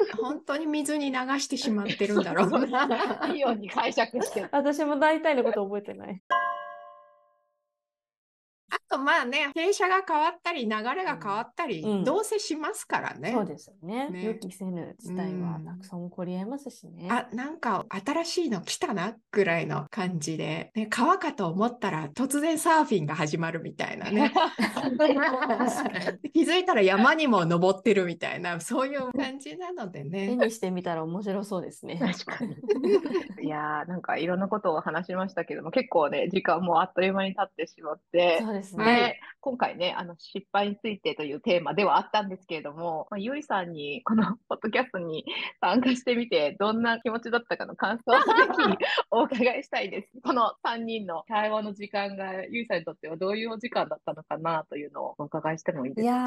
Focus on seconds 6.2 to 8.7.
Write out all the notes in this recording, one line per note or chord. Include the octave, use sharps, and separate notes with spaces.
D5 F5 C6 C#6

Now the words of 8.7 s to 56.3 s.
あとまあね、傾斜が変わったり、流れが変わったり、うん、どうせしますからね。そうですよね。ね予期せぬ事態はたくさん起こりえますしね。あ、なんか新しいの来たなぐらいの感じで、ね、川かと思ったら突然サーフィンが始まるみたいなね。気づいたら山にも登ってるみたいな、そういう感じなのでね。絵にしてみたら面白そうですね。確かに。いやー、なんかいろんなことを話しましたけども、結構ね、時間もあっという間に経ってしまって、そうですね。今回ね、あの、失敗についてというテーマではあったんですけれども、まあ、ゆいさんにこのポッドキャストに参加してみて、どんな気持ちだったかの感想をぜひお伺いしたいです。この3人の会話の時間が、ゆいさんにとってはどういうお時間だったのかなというのをお伺いしてもいいですか？